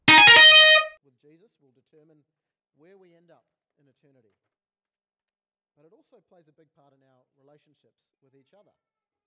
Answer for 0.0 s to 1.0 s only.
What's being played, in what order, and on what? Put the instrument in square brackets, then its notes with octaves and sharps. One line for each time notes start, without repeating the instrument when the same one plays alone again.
[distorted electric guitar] D#4
G#5
A#4
D#5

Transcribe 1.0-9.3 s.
with Jesus will determine where we end up in eternity. But it also plays a big part in our relationships with each other.